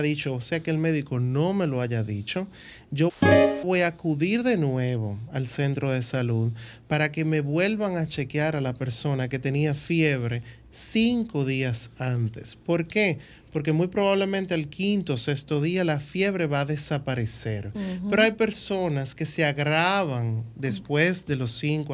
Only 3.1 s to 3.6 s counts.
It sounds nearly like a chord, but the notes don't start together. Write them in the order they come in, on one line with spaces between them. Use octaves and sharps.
C#4 G#4 D5 D#5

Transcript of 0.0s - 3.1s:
dicho o sea que el médico no me lo haya dicho, yo